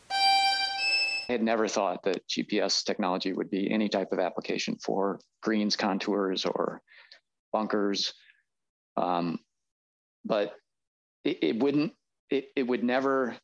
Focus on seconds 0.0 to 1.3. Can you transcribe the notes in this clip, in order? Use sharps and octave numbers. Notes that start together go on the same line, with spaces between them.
G5
E7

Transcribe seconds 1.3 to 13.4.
had never thought that GPS technology would be any type of application for greens contours or bunkers. Um, but it, it wouldn't it, it would never